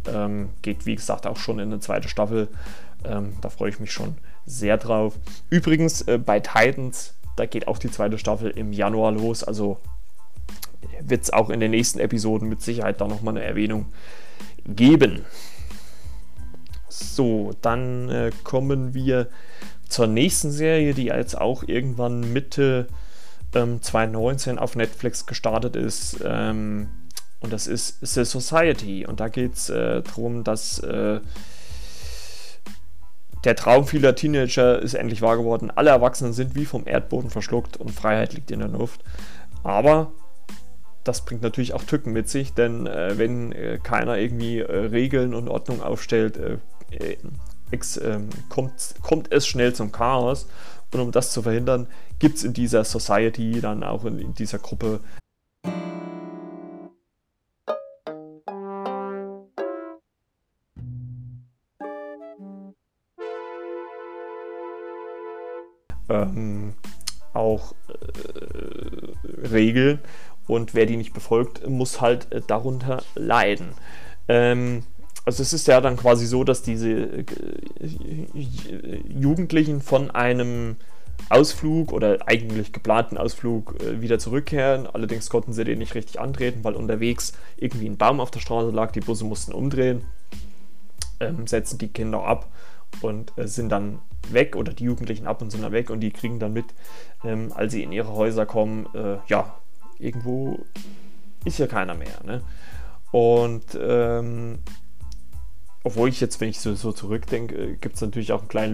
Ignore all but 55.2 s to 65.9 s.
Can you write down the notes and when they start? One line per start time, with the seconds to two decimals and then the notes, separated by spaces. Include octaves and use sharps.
55.64 F3 F#3 G#3 D4 E4 F#4
57.68 C#5 D#5
58.07 D#3
58.48 G3 G#5
58.86 C4
59.58 E4 F4 G4 C#5
60.76 D1 B2
61.81 D4 G#4 D5
62.20 E5
62.38 G3
63.18 F4 A4 B4